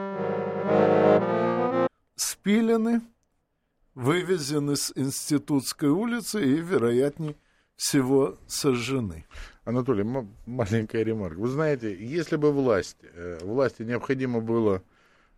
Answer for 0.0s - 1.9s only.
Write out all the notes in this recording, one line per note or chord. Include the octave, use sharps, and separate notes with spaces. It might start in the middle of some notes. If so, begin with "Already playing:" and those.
Already playing: G3
G#2 D#3 F#3
G#2 D#3 F#3 G#3
A3
A3
G#3
A#2 F3 G3
A3
A#3
B3
A#2 F3 C4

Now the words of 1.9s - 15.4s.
спилены, вывезены с Институтской улицы и, вероятнее всего, сожжены. Анатолий, маленькая ремарка. Вы знаете, если бы власть, э, власти необходимо было